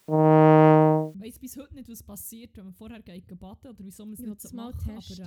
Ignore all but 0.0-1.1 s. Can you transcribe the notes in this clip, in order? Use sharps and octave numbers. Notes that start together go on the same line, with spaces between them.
D#3